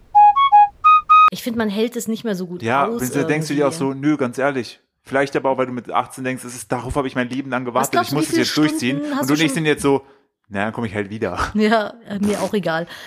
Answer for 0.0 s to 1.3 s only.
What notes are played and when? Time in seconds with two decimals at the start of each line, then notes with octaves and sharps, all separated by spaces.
0.14 G#5
0.35 C#6
0.51 G#5
0.84 D#6
1.09 D#6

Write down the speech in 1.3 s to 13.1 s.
Ich finde, man hält es nicht mehr so gut ja, aus. Ja, denkst du dir auch so, nö, ganz ehrlich. Vielleicht aber auch, weil du mit 18 denkst, es ist, darauf habe ich mein Leben lang gewartet, ich muss es jetzt Stunden durchziehen. Und du nicht sind jetzt so, na, dann komme ich halt wieder. Ja, mir auch egal.